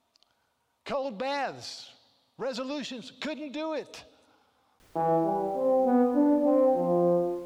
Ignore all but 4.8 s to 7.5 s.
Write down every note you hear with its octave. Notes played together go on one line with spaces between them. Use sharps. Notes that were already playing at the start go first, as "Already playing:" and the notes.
E3
G3
C4
B3
D4
C4
F3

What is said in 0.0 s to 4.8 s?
Cold baths, resolutions, couldn't do it.